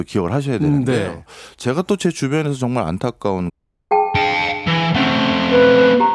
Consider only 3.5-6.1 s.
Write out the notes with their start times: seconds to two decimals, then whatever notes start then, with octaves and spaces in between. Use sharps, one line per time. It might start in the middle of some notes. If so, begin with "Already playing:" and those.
3.91 G#4 G5 A5
4.15 D4 F5 G5
4.67 E3
4.95 A3 C4 C#4
5.51 B4
6.00 G4 A#5